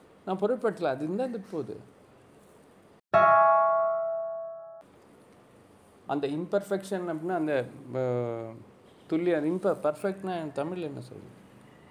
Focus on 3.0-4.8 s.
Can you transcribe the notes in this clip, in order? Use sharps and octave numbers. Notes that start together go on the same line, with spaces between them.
E5 G#5 C#6 F6 A#6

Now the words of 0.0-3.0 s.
நான் பொருட்படுத்தல. அது இருந்தால் அது போகுது